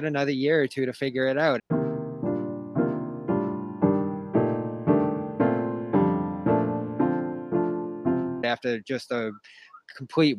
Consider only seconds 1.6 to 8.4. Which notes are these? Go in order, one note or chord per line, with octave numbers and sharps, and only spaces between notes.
C3 D#3 A#3
A#2 G3 D4 F4
C3 D#3 A#3 D4 F4
A2 G3 D4 F4
G2 D#3 G3 D4
A#2 A3 D#4 G4
G2 D#3 A3 D4 G4
A#2 A3 C4 F4
F2 D3 G3
A#2 F3 A3 D4
D3 F3 C4 F4
F3 A3 D4 F4
C3 F3 C4 F4